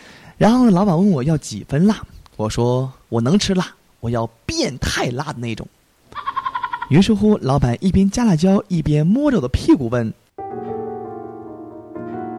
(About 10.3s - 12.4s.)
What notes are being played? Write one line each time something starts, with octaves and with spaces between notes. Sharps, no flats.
G4
A#2 F#3 A3 F#4 G#4
G4 A4
F#4 G#4
F4 G4
E4 F#4
E4
D#4 F4
D#4
A#2 F3 G#3 D#4 F4
E4 F#4